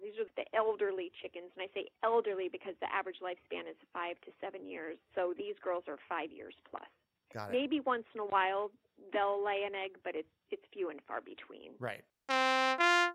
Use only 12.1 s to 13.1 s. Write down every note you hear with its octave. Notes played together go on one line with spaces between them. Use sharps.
C4
F4